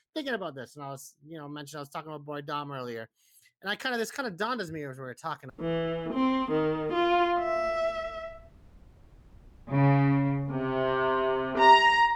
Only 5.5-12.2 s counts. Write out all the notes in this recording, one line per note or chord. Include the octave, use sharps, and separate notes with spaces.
E3
C4
D#3
F4
E5
C#3
C3
A#5